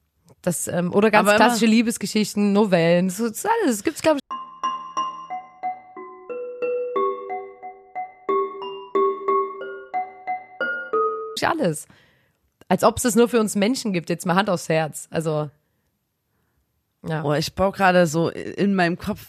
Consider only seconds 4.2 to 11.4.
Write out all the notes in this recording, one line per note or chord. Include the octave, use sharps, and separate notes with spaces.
C6
C6
C6
F#5
F#5
F#4
B4
B4
G4
F#5
F#5
F#5
G4
B5
G4
G4
C5
F#5
F#5
C5
A4